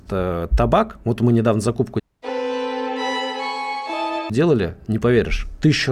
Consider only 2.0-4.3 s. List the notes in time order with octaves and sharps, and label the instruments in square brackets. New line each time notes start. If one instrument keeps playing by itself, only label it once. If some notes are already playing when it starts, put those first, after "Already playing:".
[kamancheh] C4 A4 [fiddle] B4
[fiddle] B5
G#5 C#6
[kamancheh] E4 D#5 [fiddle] A5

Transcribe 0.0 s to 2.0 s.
э, табак, вот мы недавно закупку